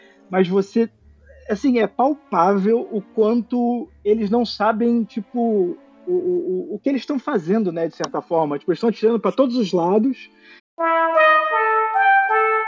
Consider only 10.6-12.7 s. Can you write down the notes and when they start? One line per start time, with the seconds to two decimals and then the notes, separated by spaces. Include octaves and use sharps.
10.79 E4
11.15 D#5
11.52 A4
11.95 G5
12.29 A4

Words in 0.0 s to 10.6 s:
mas você, assim, é palpável o quanto eles não sabem, tipo, o, o, o que eles estão fazendo, né? De certa forma, tipo, eles estão tirando para todos os lados,